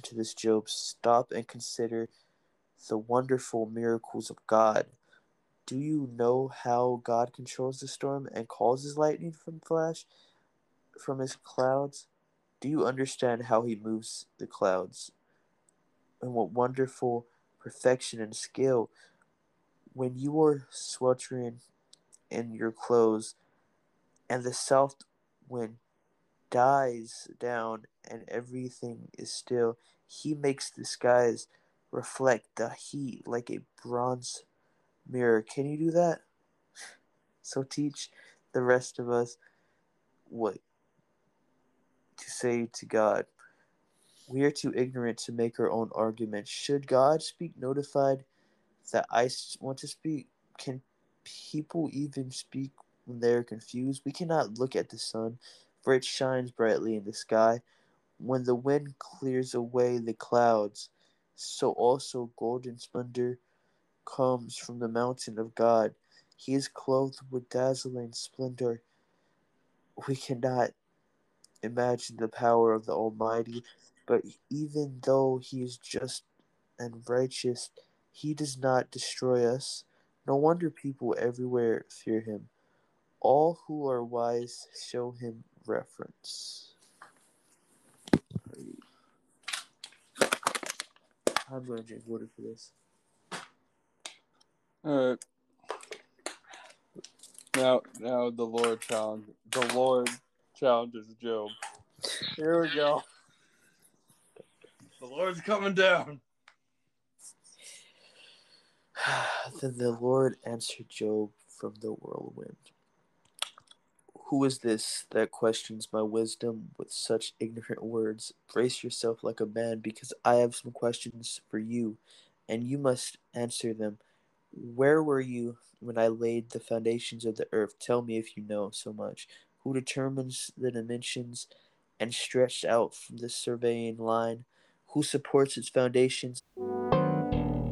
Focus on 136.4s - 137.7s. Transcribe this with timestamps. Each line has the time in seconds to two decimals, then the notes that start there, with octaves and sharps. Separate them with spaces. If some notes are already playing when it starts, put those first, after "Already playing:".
136.57 G2 A3 B3 F#4
136.92 D#3 F#3 D4 C5
137.32 D#1